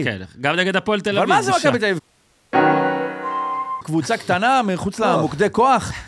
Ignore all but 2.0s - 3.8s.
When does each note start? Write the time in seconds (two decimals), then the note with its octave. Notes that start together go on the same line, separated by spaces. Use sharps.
2.53 D#3 F#3 C#4 B4
3.24 C6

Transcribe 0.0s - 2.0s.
אה, כן. גם נגד הפועל תל אביב. אבל מה זה. מכבי תל אביב?